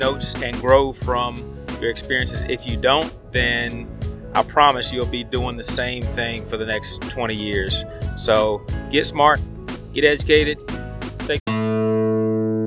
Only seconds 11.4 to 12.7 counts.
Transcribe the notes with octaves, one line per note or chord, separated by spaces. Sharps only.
A2